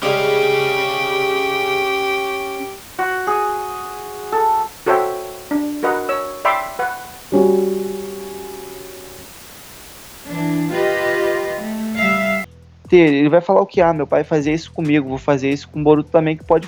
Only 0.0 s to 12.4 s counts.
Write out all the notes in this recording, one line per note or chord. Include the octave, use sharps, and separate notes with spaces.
C#3 G3 G#3 C#4 G4 F5
F#4
G#4
A4
F#4 A4 C5 C#5 E5 G5
D4
F#4 A#4 B4 D#5 F#5
C#5 E6
D5 E5 G5 B5 C6 D6
B4 F#5
G3 C#4 F#4
E3 D4
F4 G4 B4 D#5
A3
G3 E5 F5